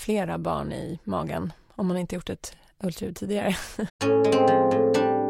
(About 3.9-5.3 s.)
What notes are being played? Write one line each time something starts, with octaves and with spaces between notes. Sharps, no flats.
A2 C#4
G#3
C4
F3
A2
G3 D4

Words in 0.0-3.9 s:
flera barn i magen om man inte gjort ett ultraljud tidigare.